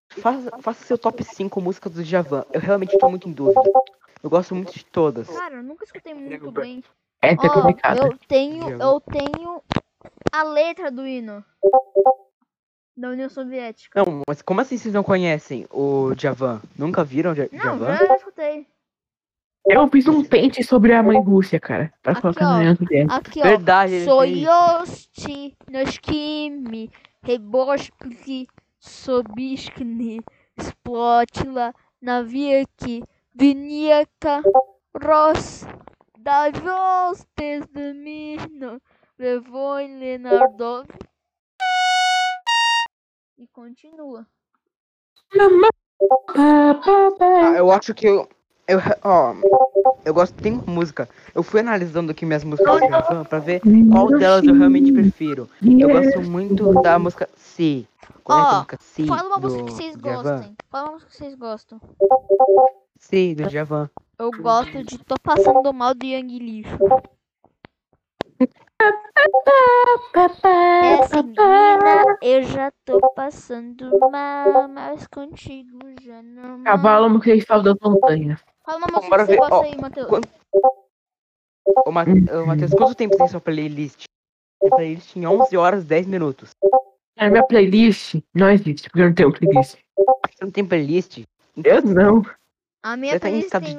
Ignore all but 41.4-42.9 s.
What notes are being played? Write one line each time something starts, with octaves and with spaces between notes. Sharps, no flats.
F#5
A#5